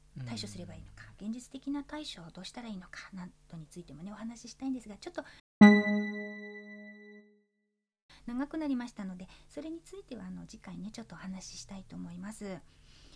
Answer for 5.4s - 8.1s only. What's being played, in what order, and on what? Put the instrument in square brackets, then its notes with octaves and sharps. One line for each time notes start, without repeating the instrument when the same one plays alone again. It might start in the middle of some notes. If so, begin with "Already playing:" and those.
[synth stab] G#3 B6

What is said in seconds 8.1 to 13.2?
長くなりましたのでそれについてはあの次回ねちょっとお話ししたいと思います。